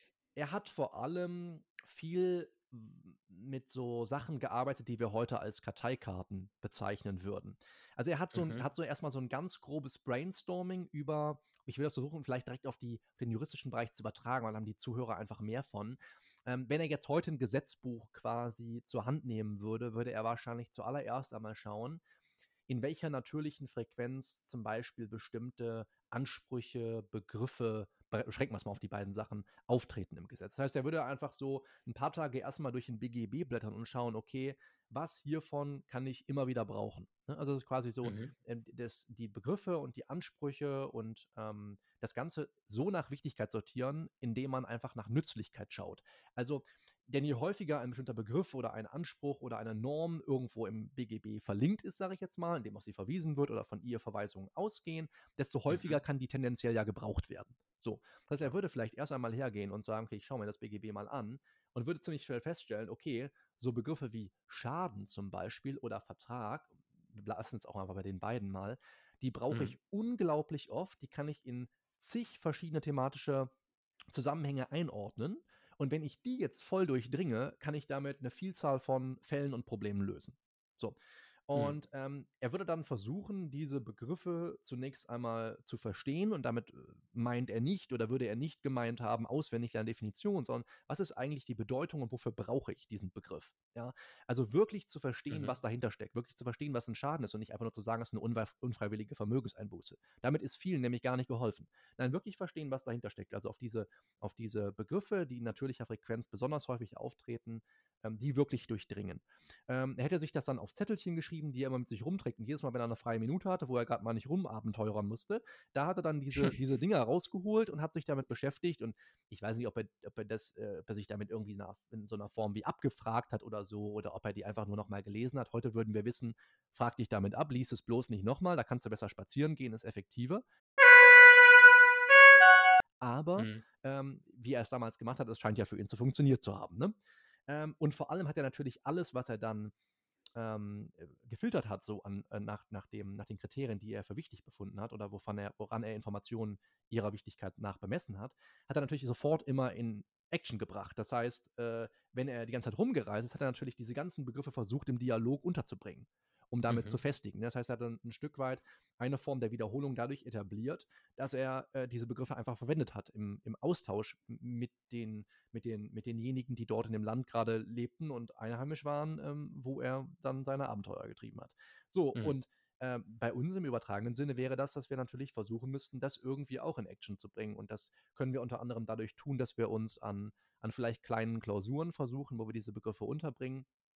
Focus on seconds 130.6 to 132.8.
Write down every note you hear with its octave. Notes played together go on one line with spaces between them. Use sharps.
C#5
B4
C#5
F#5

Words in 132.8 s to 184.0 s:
Aber mhm. ähm, wie er es damals gemacht hat, es scheint ja für ihn zu funktionieren zu haben. Ne? Ähm, und vor allem hat er natürlich alles, was er dann ähm, äh, gefiltert hat, so an, äh, nach, nach, dem, nach den Kriterien, die er für wichtig befunden hat oder wovon er, woran er Informationen ihrer Wichtigkeit nach bemessen hat, hat er natürlich sofort immer in Action gebracht. Das heißt, äh, wenn er die ganze Zeit rumgereist ist, hat er natürlich diese ganzen Begriffe versucht, im Dialog unterzubringen um damit mhm. zu festigen. Das heißt, er hat dann ein Stück weit eine Form der Wiederholung dadurch etabliert, dass er äh, diese Begriffe einfach verwendet hat im, im Austausch mit, den, mit, den, mit denjenigen, die dort in dem Land gerade lebten und einheimisch waren, ähm, wo er dann seine Abenteuer getrieben hat. So, mhm. und äh, bei uns im übertragenen Sinne wäre das, dass wir natürlich versuchen müssten, das irgendwie auch in Action zu bringen. Und das können wir unter anderem dadurch tun, dass wir uns an, an vielleicht kleinen Klausuren versuchen, wo wir diese Begriffe unterbringen